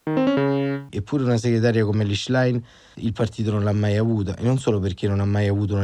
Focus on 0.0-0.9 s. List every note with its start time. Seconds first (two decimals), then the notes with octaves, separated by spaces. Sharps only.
0.07 D#3
0.17 C4
0.27 C#4
0.37 C#3